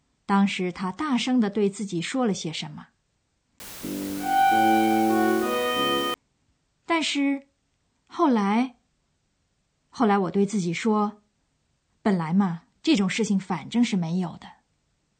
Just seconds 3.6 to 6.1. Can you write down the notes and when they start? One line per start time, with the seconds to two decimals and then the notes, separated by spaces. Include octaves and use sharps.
3.82 G1
4.20 F#5 G5
4.51 A2
5.09 F#4
5.41 B3 D#5
5.76 C#2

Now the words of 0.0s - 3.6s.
当时他大声的对自己说了些什么。